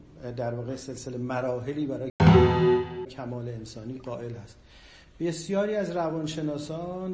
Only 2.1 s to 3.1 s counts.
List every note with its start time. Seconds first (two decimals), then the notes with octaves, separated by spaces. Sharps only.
2.20 E2
2.27 F2
2.34 B2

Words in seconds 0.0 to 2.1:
در واقع سلسله مراحلی برای